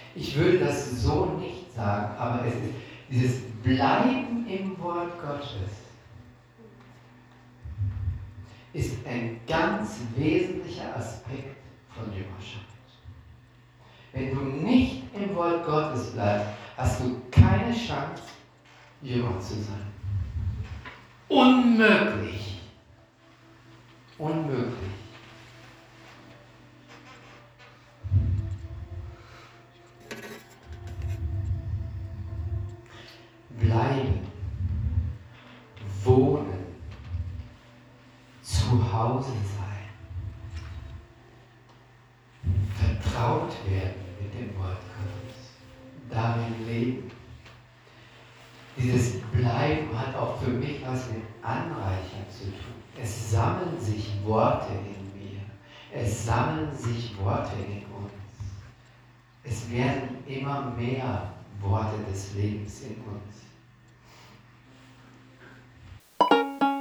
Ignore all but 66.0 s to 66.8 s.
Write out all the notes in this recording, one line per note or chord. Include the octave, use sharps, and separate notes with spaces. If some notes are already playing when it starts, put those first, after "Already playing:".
B5
C#4 A#4 A#5
C#4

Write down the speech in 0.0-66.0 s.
Ich würde das so nicht sagen, aber es ist dieses Bleiben im Wort Gottes ist ein ganz wesentlicher Aspekt von Jüngerschaft. Wenn du nicht im Wort Gottes bleibst, hast du keine Chance, Jünger zu sein. Unmöglich. Unmöglich. Bleiben, wohnen, zu Hause sein, vertraut werden mit dem Wort Gottes, darin leben. Dieses Bleiben hat auch für mich was mit Anreichern zu tun. Es sammeln sich Worte in mir. Es sammeln sich Worte in uns. Es werden immer mehr Worte des Lebens in uns.